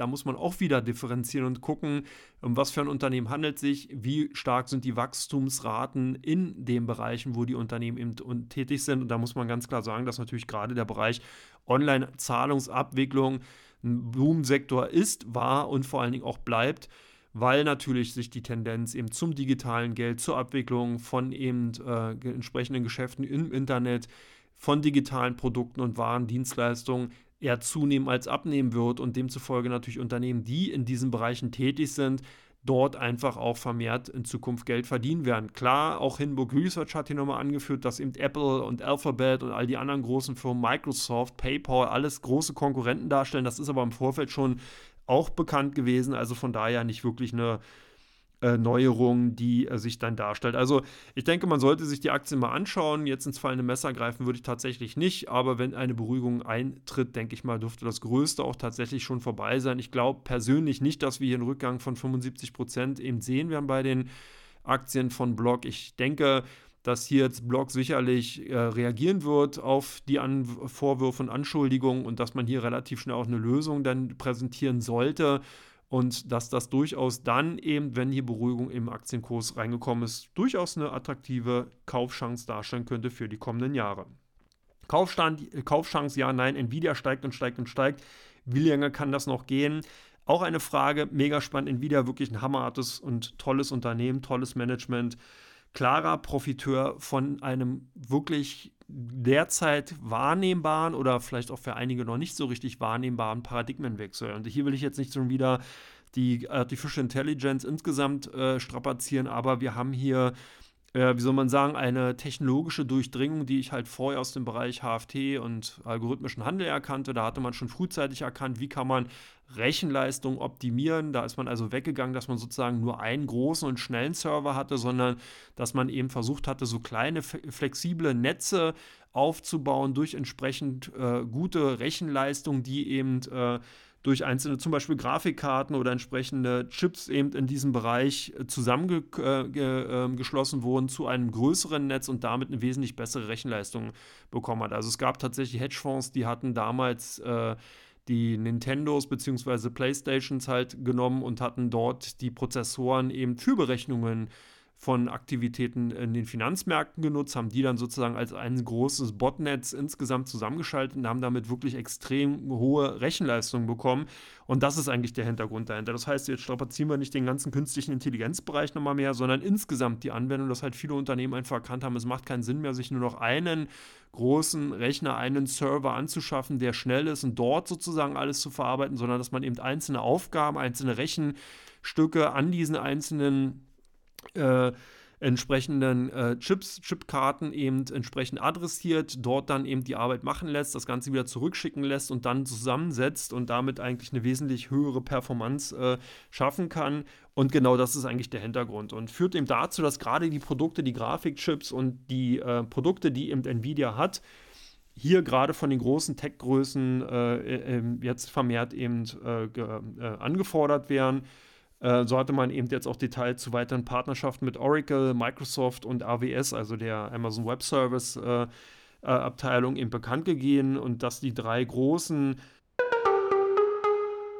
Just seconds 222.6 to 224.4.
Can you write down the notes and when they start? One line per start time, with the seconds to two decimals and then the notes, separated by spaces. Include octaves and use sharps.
222.79 B4
222.92 A#4
223.05 G4 A4
223.31 G4
223.57 G#4
223.84 G#4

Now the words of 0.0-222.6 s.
Da muss man auch wieder differenzieren und gucken, um was für ein Unternehmen handelt sich, wie stark sind die Wachstumsraten in den Bereichen, wo die Unternehmen eben tätig sind. Und da muss man ganz klar sagen, dass natürlich gerade der Bereich Online-Zahlungsabwicklung ein Boomsektor ist, war und vor allen Dingen auch bleibt weil natürlich sich die Tendenz eben zum digitalen Geld, zur Abwicklung von eben äh, entsprechenden Geschäften im Internet, von digitalen Produkten und Waren, Dienstleistungen eher zunehmen als abnehmen wird und demzufolge natürlich Unternehmen, die in diesen Bereichen tätig sind, dort einfach auch vermehrt in Zukunft Geld verdienen werden. Klar, auch Hinburg Research hat hier nochmal angeführt, dass eben Apple und Alphabet und all die anderen großen Firmen, Microsoft, PayPal, alles große Konkurrenten darstellen. Das ist aber im Vorfeld schon auch bekannt gewesen. Also von daher nicht wirklich eine äh, Neuerung, die äh, sich dann darstellt. Also ich denke, man sollte sich die Aktien mal anschauen. Jetzt ins fallende Messer greifen würde ich tatsächlich nicht, aber wenn eine Beruhigung eintritt, denke ich mal, dürfte das Größte auch tatsächlich schon vorbei sein. Ich glaube persönlich nicht, dass wir hier einen Rückgang von 75 Prozent eben sehen werden bei den Aktien von Block. Ich denke, dass hier jetzt Block sicherlich äh, reagieren wird auf die An Vorwürfe und Anschuldigungen und dass man hier relativ schnell auch eine Lösung dann präsentieren sollte und dass das durchaus dann eben, wenn hier Beruhigung im Aktienkurs reingekommen ist, durchaus eine attraktive Kaufchance darstellen könnte für die kommenden Jahre. Kaufstand, Kaufchance, ja, nein, Nvidia steigt und steigt und steigt. Wie lange kann das noch gehen? Auch eine Frage, mega spannend. Nvidia wirklich ein hammerhartes und tolles Unternehmen, tolles Management klarer Profiteur von einem wirklich derzeit wahrnehmbaren oder vielleicht auch für einige noch nicht so richtig wahrnehmbaren Paradigmenwechsel. Und hier will ich jetzt nicht schon wieder die Artificial Intelligence insgesamt äh, strapazieren, aber wir haben hier äh, wie soll man sagen, eine technologische Durchdringung, die ich halt vorher aus dem Bereich HFT und algorithmischen Handel erkannte. Da hatte man schon frühzeitig erkannt, wie kann man Rechenleistung optimieren. Da ist man also weggegangen, dass man sozusagen nur einen großen und schnellen Server hatte, sondern dass man eben versucht hatte, so kleine flexible Netze aufzubauen durch entsprechend äh, gute Rechenleistung, die eben äh, durch einzelne zum Beispiel Grafikkarten oder entsprechende Chips eben in diesem Bereich äh, zusammengeschlossen äh, ähm, wurden zu einem größeren Netz und damit eine wesentlich bessere Rechenleistung bekommen hat. Also es gab tatsächlich Hedgefonds, die hatten damals äh, die Nintendos bzw. Playstations halt genommen und hatten dort die Prozessoren eben für Berechnungen von Aktivitäten in den Finanzmärkten genutzt, haben die dann sozusagen als ein großes Botnetz insgesamt zusammengeschaltet und haben damit wirklich extrem hohe Rechenleistungen bekommen. Und das ist eigentlich der Hintergrund dahinter. Das heißt, jetzt strapazieren wir nicht den ganzen künstlichen Intelligenzbereich nochmal mehr, sondern insgesamt die Anwendung, dass halt viele Unternehmen einfach erkannt haben, es macht keinen Sinn mehr, sich nur noch einen großen Rechner, einen Server anzuschaffen, der schnell ist und dort sozusagen alles zu verarbeiten, sondern dass man eben einzelne Aufgaben, einzelne Rechenstücke an diesen einzelnen äh, entsprechenden äh, Chips, Chipkarten eben entsprechend adressiert, dort dann eben die Arbeit machen lässt, das Ganze wieder zurückschicken lässt und dann zusammensetzt und damit eigentlich eine wesentlich höhere Performance äh, schaffen kann. Und genau das ist eigentlich der Hintergrund und führt eben dazu, dass gerade die Produkte, die Grafikchips und die äh, Produkte, die eben Nvidia hat, hier gerade von den großen Tech-Größen äh, äh, jetzt vermehrt eben äh, angefordert werden. Äh, so hatte man eben jetzt auch Details zu weiteren Partnerschaften mit Oracle, Microsoft und AWS, also der Amazon Web Service äh, äh, Abteilung, eben bekannt gegeben und dass die drei großen